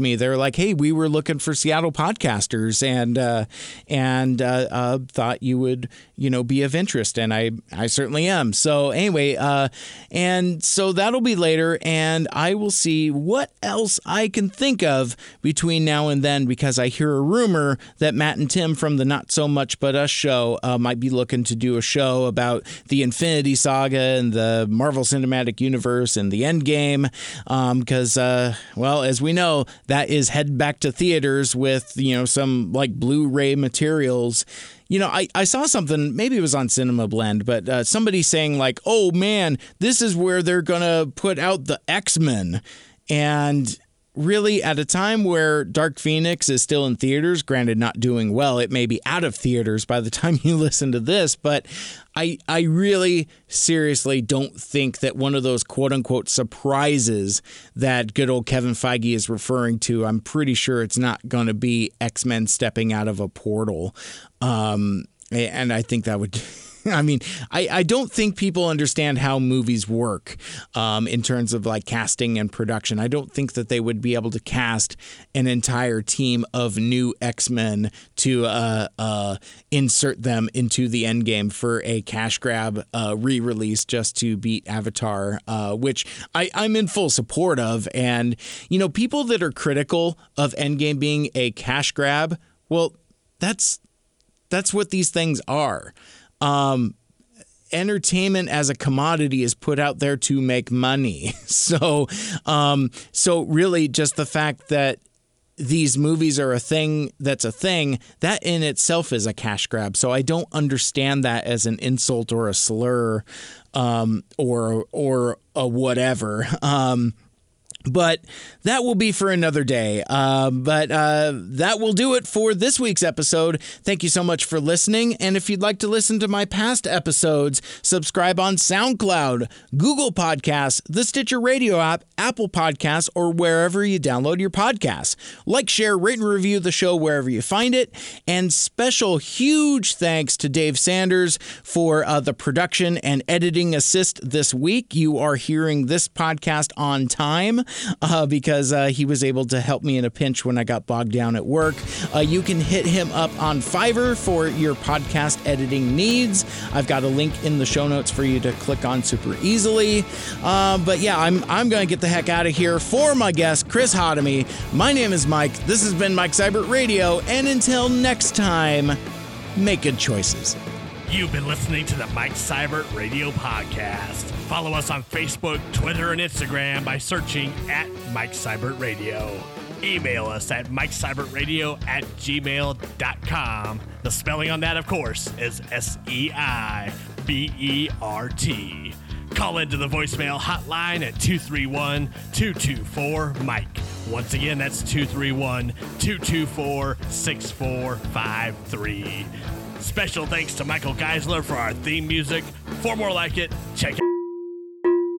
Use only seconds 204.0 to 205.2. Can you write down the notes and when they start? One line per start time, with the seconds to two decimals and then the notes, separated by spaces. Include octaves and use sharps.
204.01 F4
204.84 F4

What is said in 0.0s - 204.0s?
me. They're like, "Hey, we were looking for Seattle podcasters, and uh, and uh, uh thought you would, you know, be of interest." And I, I certainly am. So anyway, uh, and so that'll be later, and I will see what else I can think of between now and then, because I hear a rumor that Matt and Tim from the Not So Much But Us show uh, might be looking to do a show about the Infinity Saga and the Marvel Cinematic Universe and the Endgame. Because, um, uh, well, as we know, that is head back to theaters with, you know, some like Blu ray materials. You know, I, I saw something, maybe it was on Cinema Blend, but uh, somebody saying, like, oh man, this is where they're going to put out the X Men. And really at a time where Dark Phoenix is still in theaters, granted not doing well, it may be out of theaters by the time you listen to this, but I I really seriously don't think that one of those quote unquote surprises that good old Kevin Feige is referring to, I'm pretty sure it's not going to be X-Men stepping out of a portal. Um, and I think that would I mean, I, I don't think people understand how movies work um, in terms of like casting and production. I don't think that they would be able to cast an entire team of new X Men to uh, uh, insert them into the end game for a cash grab uh, re release just to beat Avatar, uh, which I, I'm in full support of. And, you know, people that are critical of Endgame being a cash grab, well, that's that's what these things are. Um, entertainment as a commodity is put out there to make money. So, um, so really, just the fact that these movies are a thing that's a thing that in itself is a cash grab. So I don't understand that as an insult or a slur, um, or or a whatever. Um, but that will be for another day. Uh, but uh, that will do it for this week's episode. Thank you so much for listening. And if you'd like to listen to my past episodes, subscribe on SoundCloud, Google Podcasts, the Stitcher Radio app, Apple Podcasts, or wherever you download your podcasts. Like, share, rate, and review the show wherever you find it. And special huge thanks to Dave Sanders for uh, the production and editing assist this week. You are hearing this podcast on time uh, because uh, he was able to help me in a pinch when I got bogged down at work. Uh, you can hit him up on Fiverr for your podcast editing needs. I've got a link in the show notes for you to click on super easily. Uh, but yeah, I'm, I'm going to get the heck out of here for my guest, Chris Hodemy. My name is Mike. This has been Mike Seibert Radio. And until next time, make good choices. You've been listening to the Mike Seibert Radio Podcast. Follow us on Facebook, Twitter, and Instagram by searching at Mike Seibert Radio. Email us at MikeSeibertRadio at gmail.com. The spelling on that, of course, is S E I B E R T. Call into the voicemail hotline at 231 224 Mike. Once again, that's 231 224 6453. Special thanks to Michael Geisler for our theme music. For more like it, check